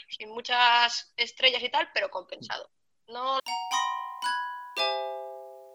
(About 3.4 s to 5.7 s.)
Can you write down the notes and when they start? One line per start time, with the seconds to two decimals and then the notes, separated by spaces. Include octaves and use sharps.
3.46 F#5 A#5
3.71 G5 B5 C6 D#6 A#6
4.22 B5 F#6 G#6
4.77 G4 C5 E5 G#5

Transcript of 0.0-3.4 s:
Sin muchas estrellas y tal, pero compensado. No